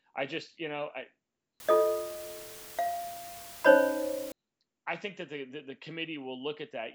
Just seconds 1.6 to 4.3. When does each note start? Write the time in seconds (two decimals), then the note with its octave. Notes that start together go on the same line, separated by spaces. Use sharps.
1.69 F4 A4 D#5
2.79 F5
3.65 C#4 D#4 C5 C#5 D#5 B5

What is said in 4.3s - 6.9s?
I think that the, the, the, committee will look at that.